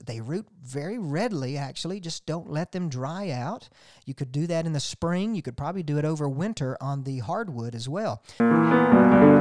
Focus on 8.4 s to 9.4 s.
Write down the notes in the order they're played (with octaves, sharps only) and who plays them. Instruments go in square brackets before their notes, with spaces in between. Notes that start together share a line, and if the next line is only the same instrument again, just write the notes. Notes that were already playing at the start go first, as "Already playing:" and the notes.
Already playing: [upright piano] A#2
[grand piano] E3
B3
[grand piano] G2 [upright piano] B2
[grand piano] G2
[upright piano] D3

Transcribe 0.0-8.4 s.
They root very readily, actually. Just don't let them dry out. You could do that in the spring. You could probably do it over winter on the hardwood as well.